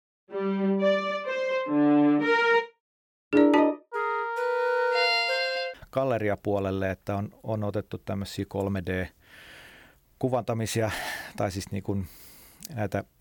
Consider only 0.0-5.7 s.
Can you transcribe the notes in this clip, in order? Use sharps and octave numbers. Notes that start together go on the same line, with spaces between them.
G3
D5
C5
D3
A#4
D4 E4 G#4 A#4 D5
D4 F#4 D5 D#5 A5
G#4 A#4
B4
F5
C5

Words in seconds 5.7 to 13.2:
galleriapuolelle, että on, on otettu tämmöisiä 3D-kuvantamisia, tai siis niinku näitä